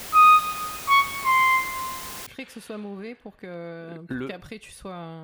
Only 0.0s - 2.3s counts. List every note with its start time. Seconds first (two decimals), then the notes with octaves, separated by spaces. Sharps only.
0.14 D#6
0.89 C#6
1.26 C6